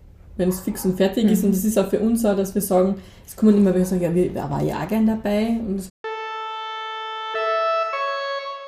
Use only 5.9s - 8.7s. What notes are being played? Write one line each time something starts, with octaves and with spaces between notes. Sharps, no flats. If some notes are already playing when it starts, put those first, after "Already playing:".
A4
E5
C#5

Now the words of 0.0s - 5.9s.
wenn es fix und fertig ist, und das ist auch für uns so, dass wir sagen, es kommen immer welche sagen, ja, wir, war ja auch gern dabei, und das